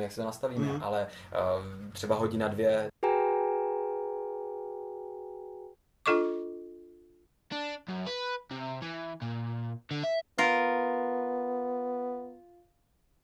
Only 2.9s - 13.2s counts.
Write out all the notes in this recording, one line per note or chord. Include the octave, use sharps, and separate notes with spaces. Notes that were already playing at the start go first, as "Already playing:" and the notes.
F#4 G#4 B4 G5 G#5 A#5
D4 F4 A4 D#5 C#6 D6
D4
F#2
B4
C3
E3
A#2
D3
E5
B3 F4 A#4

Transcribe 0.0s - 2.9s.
jak se to nastavíme, mm-hmm. ale uh, třeba hodina, dvě,